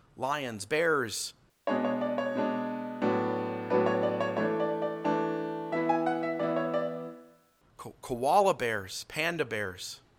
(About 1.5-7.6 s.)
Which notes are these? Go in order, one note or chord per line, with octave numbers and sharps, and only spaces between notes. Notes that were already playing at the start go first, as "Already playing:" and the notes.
B2 G#3 D4 C#5
C#5
D5
C#5
B2 G#3 D4
A2 F#3 B3 D4
A2 F#3 B3 D4 B4
C#5
D5
C#5
E3 A3 D4 C#5
D5
D5
E3 A3 D4
E3 B3 E4 E5
G#5
F#5
E5
E3 B3 E4 D5
C#5
D5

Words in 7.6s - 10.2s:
ko- koala bears, panda bears,